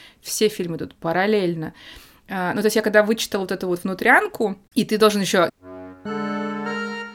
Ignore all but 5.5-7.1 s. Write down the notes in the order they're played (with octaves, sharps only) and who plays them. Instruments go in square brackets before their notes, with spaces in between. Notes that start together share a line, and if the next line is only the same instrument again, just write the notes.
[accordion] F#2
[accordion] D3 A4 [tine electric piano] G#3 [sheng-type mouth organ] F#6
[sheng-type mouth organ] A#4 A#5 F6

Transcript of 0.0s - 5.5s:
Все фильмы идут параллельно. А, ну, то есть я когда вычитала вот эту вот внутрянку, и ты должен еще